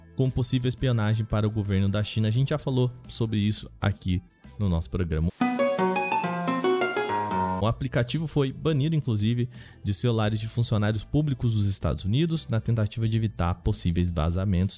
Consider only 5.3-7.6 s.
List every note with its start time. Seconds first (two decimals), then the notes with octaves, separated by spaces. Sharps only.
5.41 B3
5.59 C#5
5.79 F#3
5.96 G#5
6.12 A5
6.24 F3
6.48 C4
6.64 F#4
6.81 F5
6.96 G#4
7.09 G#2
7.31 F#2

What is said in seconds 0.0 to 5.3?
com possível espionagem para o governo da China. A gente já falou sobre isso aqui no nosso programa.